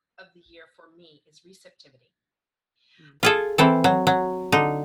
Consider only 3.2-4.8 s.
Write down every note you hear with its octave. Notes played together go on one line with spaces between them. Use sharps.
F4 G#4 A4
E3 C4 A4
F#3
F#3
D3 D#4